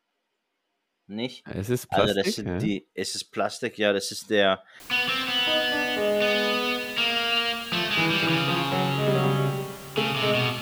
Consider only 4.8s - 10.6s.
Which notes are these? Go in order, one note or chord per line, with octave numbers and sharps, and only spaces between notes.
B3
C4
B3
D#4
D4
G#3
B3
A#3
F3 A3
G#3
E3
G3
E3
C#3
F3
F#3
G#3
G3
F#3
G3
C#3 A3
C3
G#3
B2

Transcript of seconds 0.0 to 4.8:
Nicht? Es ist Also Plastik. das sind ja. die, es ist Plastik, ja, das ist der,